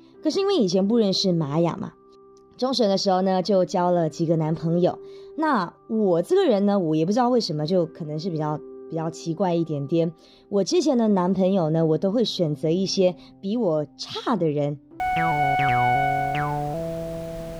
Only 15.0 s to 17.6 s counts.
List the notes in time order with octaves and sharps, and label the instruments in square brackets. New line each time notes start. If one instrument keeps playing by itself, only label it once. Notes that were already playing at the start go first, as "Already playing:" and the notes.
Already playing: [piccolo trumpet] F#5
[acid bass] E3
D3
C#3
C#3
B2
C#3
D3
E3